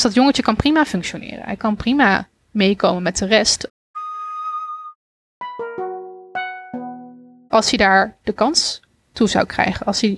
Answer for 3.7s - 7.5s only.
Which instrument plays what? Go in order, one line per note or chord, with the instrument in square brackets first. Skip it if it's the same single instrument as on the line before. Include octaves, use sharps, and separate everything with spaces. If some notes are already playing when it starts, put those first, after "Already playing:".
[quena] D#6
[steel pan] B5
A#4
F#4
F#5
B3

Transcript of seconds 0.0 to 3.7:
dat jongetje kan prima functioneren. Hij kan prima meekomen met de rest,